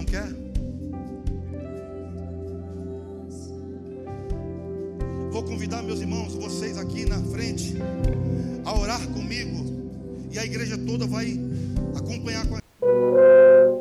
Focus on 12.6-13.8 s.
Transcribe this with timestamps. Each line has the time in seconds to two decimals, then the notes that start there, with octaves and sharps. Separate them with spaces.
12.81 B2 G3 B4
13.11 C5